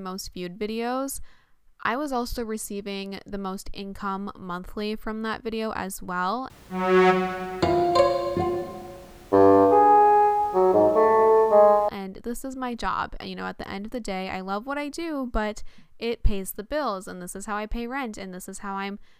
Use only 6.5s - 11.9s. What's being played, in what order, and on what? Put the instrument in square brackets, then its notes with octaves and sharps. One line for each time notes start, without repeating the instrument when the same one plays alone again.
[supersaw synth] F#3
[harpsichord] E3 [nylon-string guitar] F4
[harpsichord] C5 C#5
[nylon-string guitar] F4 F#5
[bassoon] G2
G#4
F#3
G#2
A3
G#3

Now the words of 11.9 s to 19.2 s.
And this is my job. You know, at the end of the day, I love what I do, but it pays the bills. And this is how I pay rent. And this is how I'm